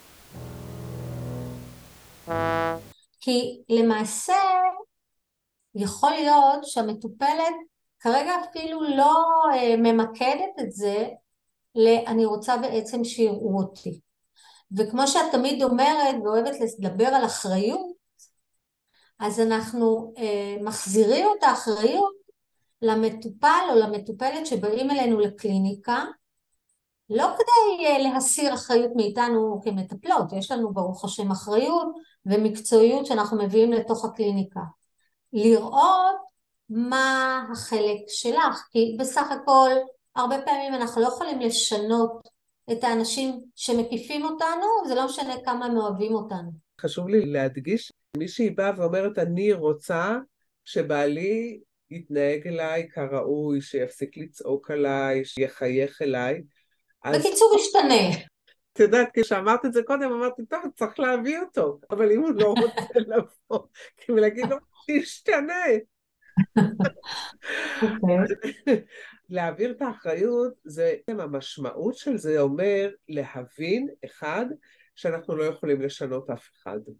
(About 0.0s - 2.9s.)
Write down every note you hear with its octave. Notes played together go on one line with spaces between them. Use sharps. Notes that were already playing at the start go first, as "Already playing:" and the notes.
B1 E2 B2
G#1 E2 E3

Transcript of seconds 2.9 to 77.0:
כי למעשה יכול להיות שהמטופלת כרגע אפילו לא אה, ממקדת את זה ל- אני רוצה בעצם שיראו אותי. וכמו שאת תמיד אומרת ואוהבת לדבר על אחריות, אז אנחנו אה, מחזירים את האחריות למטופל או למטופלת שבאים אלינו לקליניקה, לא כדי אה, להסיר אחריות מאיתנו כמטפלות, יש לנו ברוך השם אחריות ומקצועיות שאנחנו מביאים לתוך הקליניקה. לראות מה החלק שלך, כי בסך הכל הרבה פעמים אנחנו לא יכולים לשנות את האנשים שמקיפים אותנו, זה לא משנה כמה הם אוהבים אותנו. חשוב לי להדגיש, מישהי באה ואומרת, אני רוצה שבעלי יתנהג אליי כראוי, שיפסיק לצעוק עליי, שיחייך אליי. אז... בקיצור, ישתנה. את יודעת, כשאמרת את זה קודם, אמרתי, טוב, צריך להביא אותו, אבל אם הוא לא רוצה לבוא, כאילו להגיד לו, שישתנה. אוקיי. להעביר את האחריות, זה, המשמעות של זה אומר להבין, אחד, שאנחנו לא יכולים לשנות אף אחד.